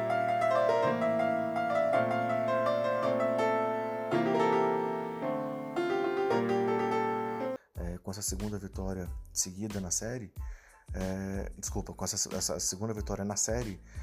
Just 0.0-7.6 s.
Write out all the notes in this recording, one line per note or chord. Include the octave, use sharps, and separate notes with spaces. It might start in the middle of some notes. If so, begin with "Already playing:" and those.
Already playing: A#2 G3 A#3 E5
F5
F5
E5
C5
D5
A#4
A2 E3 A#3 C5
E5
F5
F5
D5
E5
A#2 A3 C4 F5
F5
E5
C5
D5
C5
A#2 A3 C4 D5
E5
A4
C3 E3 A#3 F4
G4
A#4
A4
G4
D3 A3 C4
F4
G4
F4
G4
A#2 G3 A#3 A#4
G4
A4
G4
A4
C4